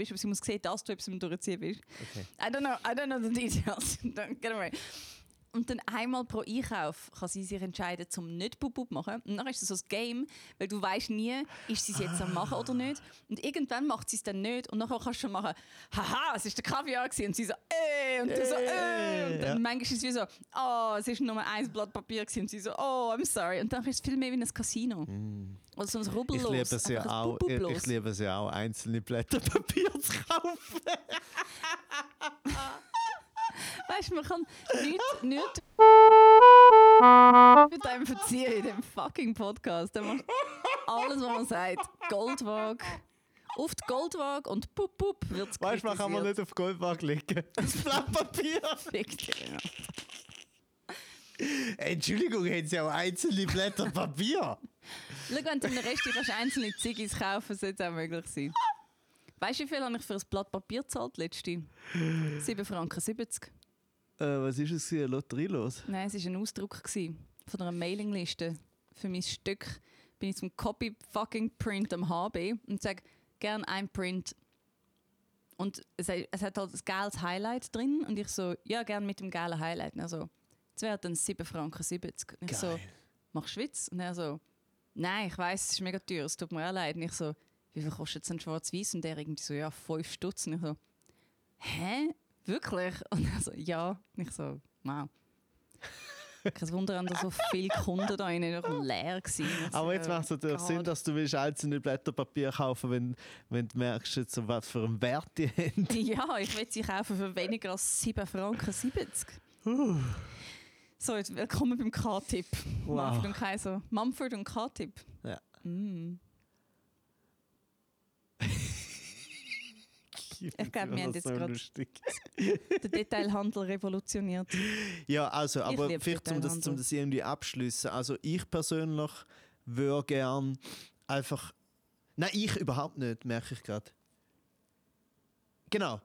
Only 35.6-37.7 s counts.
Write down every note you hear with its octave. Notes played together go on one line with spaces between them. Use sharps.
A4
A4
B4
A4
B3
B3
D4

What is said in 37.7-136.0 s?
mit einem verziehen in dem fucking Podcast. Macht alles, was man sagt. Goldwaage. Auf die Goldwaage und pup pup wird es Weißt du, man kann man nicht auf Goldwaage legen. Das Blatt Papier. Ja. Entschuldigung, haben Sie auch einzelne Blätter Papier? Schau, wenn du im Rest kannst einzelne Ziggis kaufen, sollte es auch möglich sein. Weißt du, wie viel habe ich für ein Blatt Papier gezahlt letzte? 7 Franken 70. Äh, was ist es? Eine Lotterie los? Nein, es war ein Ausdruck gewesen von einer Mailingliste. Für mein Stück bin ich zum Copy fucking Print am HB und sage gern ein Print. Und es, es hat halt ein geiles Highlight drin und ich so, ja, gern mit dem geilen Highlight. Und er so, das wäre dann 7 Franken 70. Und ich so, Geil. machst du Witz? Und er so, nein, ich weiß, es ist mega teuer, es tut mir auch leid. Und ich so, wie viel kostet es ein Schwarz-Weiß? Und der irgendwie so, ja, 5 Stutz. Und ich so, hä? Wirklich? Und er so, ja. Und ich so, wow. Kein Wunder, haben da so viele Kunden da innen noch leer so, Aber jetzt macht es natürlich. Sinn, dass du willst einzelne Blätter Papier kaufen wenn, wenn du merkst, jetzt, was für einen Wert die haben. Ja, ich will sie kaufen für weniger als 7 Franken 70. So, jetzt willkommen beim K-Tipp. Wow. Manfred und Kaiser. Mumford und K-Tipp. Ja. Mm. Ich glaub, wir haben jetzt so lustig. Der Detailhandel revolutioniert. Ja, also, aber vielleicht um das, um das irgendwie abschließen. Also ich persönlich würde gern einfach. Nein, ich überhaupt nicht, merke ich gerade. Genau,